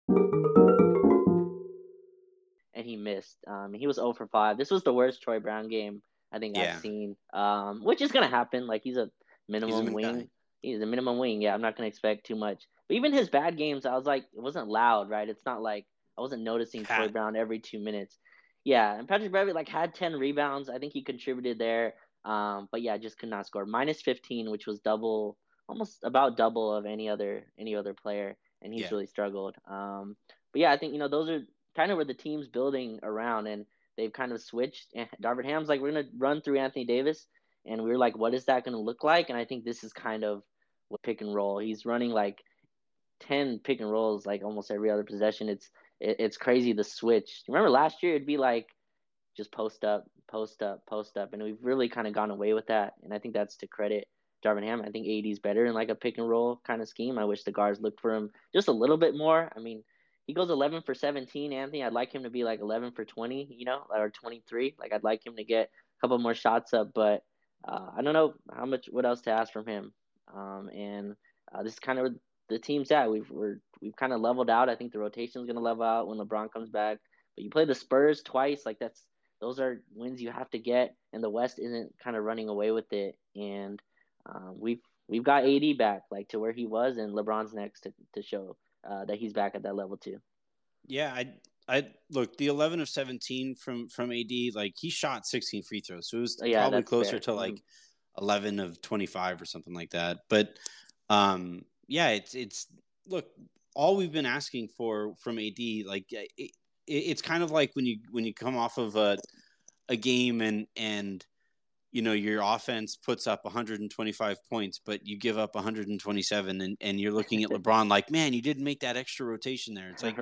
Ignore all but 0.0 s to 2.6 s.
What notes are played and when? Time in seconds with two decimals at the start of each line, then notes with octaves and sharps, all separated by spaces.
0.08 F#3 A#3 D#4 G4
0.16 G#4
0.32 D#3 G#4
0.44 A4
0.56 F#3 A#3 D#4 G4 A#4
0.68 B4
0.79 F3 G#4
0.95 G4
1.03 A3 C#4 F4 G#4
1.10 F#4
1.27 F3